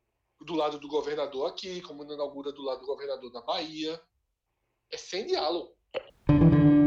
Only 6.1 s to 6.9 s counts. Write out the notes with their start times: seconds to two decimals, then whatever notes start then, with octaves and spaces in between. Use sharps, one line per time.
6.29 D3
6.41 E3
6.52 D3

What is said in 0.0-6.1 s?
do lado do governador aqui, como não inaugura do lado do governador da Bahia. É sem diálogo.